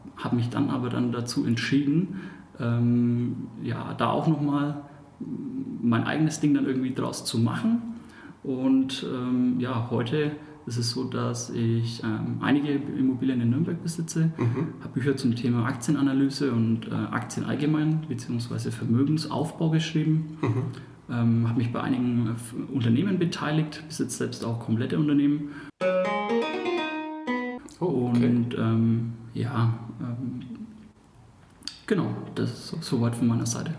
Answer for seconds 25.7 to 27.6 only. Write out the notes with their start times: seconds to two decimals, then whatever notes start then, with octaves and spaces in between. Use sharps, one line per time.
25.81 F#3
26.05 G#3
26.29 A#3
26.42 D#4
26.53 F#4
26.65 F4
26.77 D#4
27.27 B3